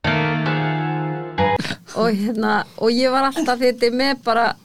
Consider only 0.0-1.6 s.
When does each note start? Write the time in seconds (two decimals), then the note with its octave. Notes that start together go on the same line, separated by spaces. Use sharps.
0.04 D#3 A3 A#3
0.46 F3 G#4 E5 F#5
1.38 G2 G#4 B4 A#5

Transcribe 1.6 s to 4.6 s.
og, hérna, og ég var alltaf þetta með bara